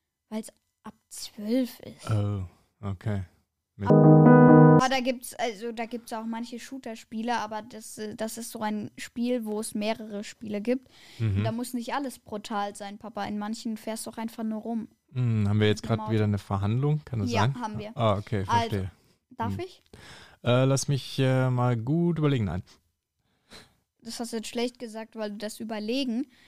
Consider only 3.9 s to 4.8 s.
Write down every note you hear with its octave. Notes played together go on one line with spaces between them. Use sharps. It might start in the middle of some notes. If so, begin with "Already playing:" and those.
Already playing: D#3 G#3 B3
D#3
B3
D#3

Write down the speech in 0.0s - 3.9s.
Weil es ab 12 ist. Oh, okay. Mist.